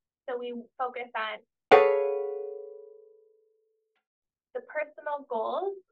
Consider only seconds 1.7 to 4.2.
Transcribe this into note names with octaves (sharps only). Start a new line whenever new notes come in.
G#4 A4 B4 C#5 F5 F#5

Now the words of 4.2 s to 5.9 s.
the personal goals